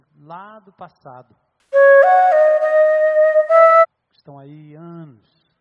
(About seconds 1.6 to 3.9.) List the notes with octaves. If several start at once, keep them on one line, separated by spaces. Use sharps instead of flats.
C#5
F#5
D#5
D#5
E5